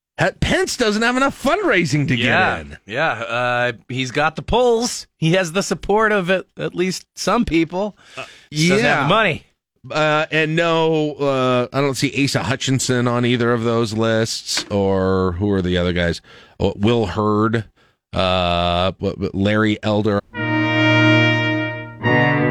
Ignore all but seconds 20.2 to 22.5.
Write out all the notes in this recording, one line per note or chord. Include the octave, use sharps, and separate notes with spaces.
A#2 D#4 A#4
B2 D3 A#5